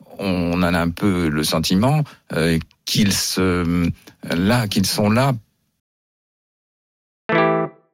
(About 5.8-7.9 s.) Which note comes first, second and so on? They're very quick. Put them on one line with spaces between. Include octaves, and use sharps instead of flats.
A3 E3 E4 G4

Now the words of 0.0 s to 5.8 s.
on a un peu le sentiment euh, qu'ils se là qu'ils sont là